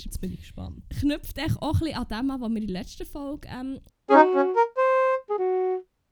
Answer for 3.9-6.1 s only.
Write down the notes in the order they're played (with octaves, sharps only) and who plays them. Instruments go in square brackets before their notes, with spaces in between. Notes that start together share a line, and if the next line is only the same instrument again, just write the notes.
[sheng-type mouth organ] C#4 [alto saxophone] G#4
[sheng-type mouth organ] D#4 [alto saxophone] F#4
[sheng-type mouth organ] C#4
A#4
C5
[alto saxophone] G#4
F#4